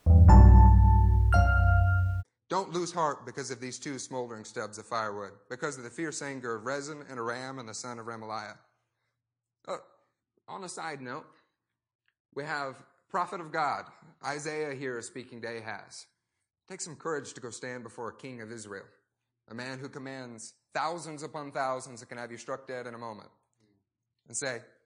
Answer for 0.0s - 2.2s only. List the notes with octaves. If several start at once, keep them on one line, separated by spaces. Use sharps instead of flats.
E2 G2
B1 G2 F#3 A5
F#2 F5 F6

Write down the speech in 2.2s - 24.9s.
Don't lose heart because of these two smoldering stubs of firewood, because of the fierce anger of Rezin and Aram and the son of Remaliah. Uh, on a side note, we have prophet of God. Isaiah here is speaking to Ahaz. Take some courage to go stand before a king of Israel, a man who commands thousands upon thousands that can have you struck dead in a moment, and say,